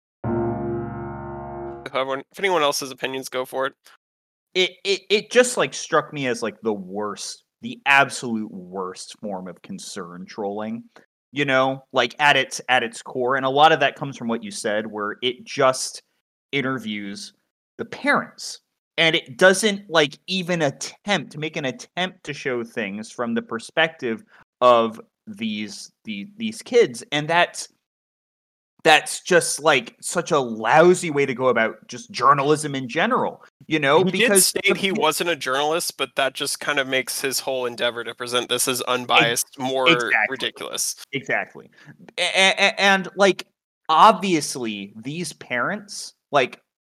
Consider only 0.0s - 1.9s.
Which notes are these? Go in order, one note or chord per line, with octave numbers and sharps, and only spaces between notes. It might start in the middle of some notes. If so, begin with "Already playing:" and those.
C#2 A#2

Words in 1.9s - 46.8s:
If everyone, if anyone else's opinions, go for it. it, it it just like struck me as like the worst the absolute worst form of concern trolling you know like at its at its core and a lot of that comes from what you said where it just interviews the parents and it doesn't like even attempt to make an attempt to show things from the perspective of these the, these kids and that's that's just like such a lousy way to go about just journalism in general you know he because did state he wasn't a journalist, but that just kind of makes his whole endeavor to present this as unbiased more exactly. ridiculous. Exactly. And like obviously these parents like